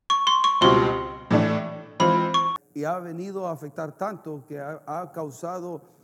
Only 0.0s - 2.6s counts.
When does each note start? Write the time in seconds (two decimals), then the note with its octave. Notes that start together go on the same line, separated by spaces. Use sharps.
0.10 C#6
0.27 C6
0.44 C#6
0.61 C#2 B2 G3 C4 F4 C6
1.30 A2 E3 A3 D4
2.00 E3 G#3 C4 F4 B5
2.34 C#6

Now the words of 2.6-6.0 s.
y ha venido a afectar tanto que ha, causado